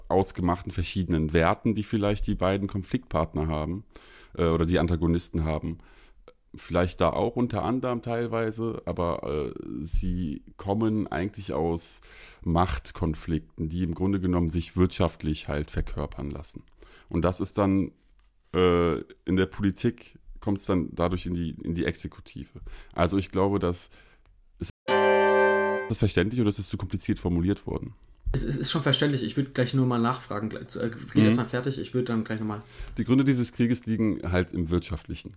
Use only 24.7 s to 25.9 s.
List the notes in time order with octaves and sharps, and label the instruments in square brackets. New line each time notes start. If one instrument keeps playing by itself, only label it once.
[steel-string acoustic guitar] G#2 D5 [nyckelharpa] G4 [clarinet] C5 [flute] A5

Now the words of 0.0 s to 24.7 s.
ausgemachten verschiedenen Werten, die vielleicht die beiden Konfliktpartner haben äh, oder die Antagonisten haben, vielleicht da auch unter anderem teilweise, aber äh, sie kommen eigentlich aus Machtkonflikten, die im Grunde genommen sich wirtschaftlich halt verkörpern lassen. Und das ist dann äh, in der Politik kommt es dann dadurch in die in die Exekutive. Also ich glaube, dass ist